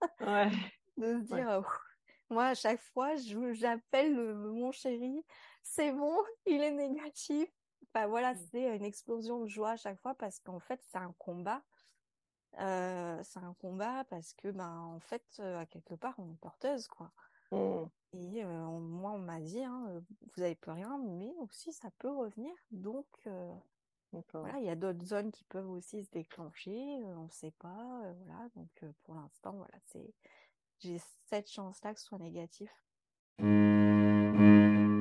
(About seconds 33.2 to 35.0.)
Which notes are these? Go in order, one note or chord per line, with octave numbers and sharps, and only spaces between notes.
G#2
G#2